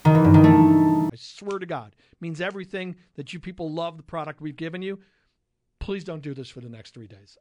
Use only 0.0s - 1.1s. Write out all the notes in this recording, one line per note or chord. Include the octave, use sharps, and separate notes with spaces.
D#3
E3
G2
D#3
A3